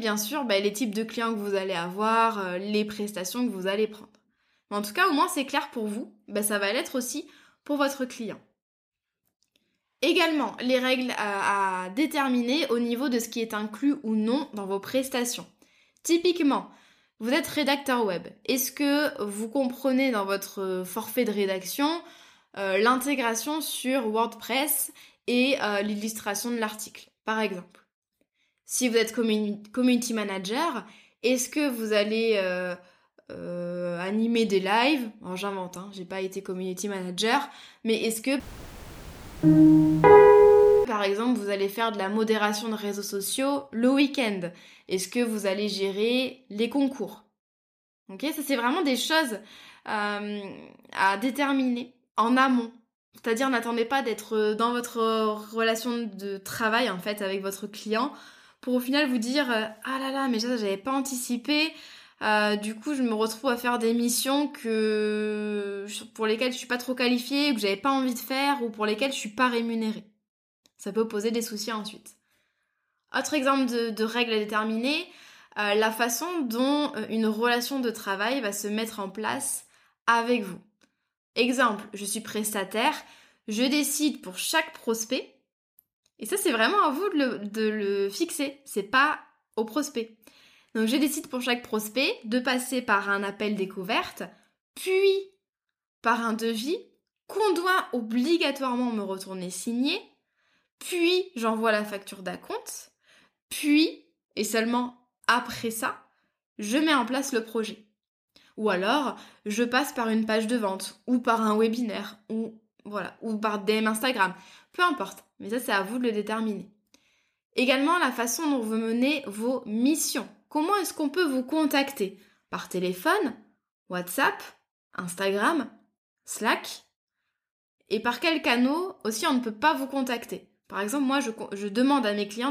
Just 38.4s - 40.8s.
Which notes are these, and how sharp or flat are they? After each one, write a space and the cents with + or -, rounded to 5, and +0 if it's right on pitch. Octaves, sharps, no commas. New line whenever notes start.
D#3 +40 D#4 +0
G#4 -5 B4 -15